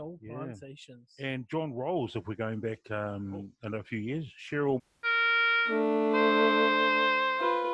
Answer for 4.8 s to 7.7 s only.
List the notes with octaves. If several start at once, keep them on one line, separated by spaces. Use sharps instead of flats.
A#4
A3 D4
C5
F4 B4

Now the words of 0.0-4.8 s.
old Yeah. plantations. And John Rowles, if we're going back um, in a few years. Cheryl